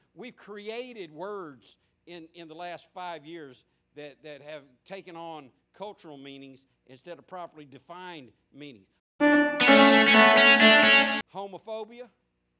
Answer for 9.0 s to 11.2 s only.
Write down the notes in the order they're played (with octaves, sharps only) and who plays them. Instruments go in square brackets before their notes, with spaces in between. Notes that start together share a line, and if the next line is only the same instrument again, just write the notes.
[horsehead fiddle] D4
[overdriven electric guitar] B3
[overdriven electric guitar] A3 [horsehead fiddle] C#4
[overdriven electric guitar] C#4
[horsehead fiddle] A3 [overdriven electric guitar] B3
[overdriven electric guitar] C#4
[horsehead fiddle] A3 [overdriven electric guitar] D4
[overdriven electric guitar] C#4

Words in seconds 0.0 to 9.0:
We've created words in, in the last five years that, that have taken on cultural meanings instead of properly defined meanings.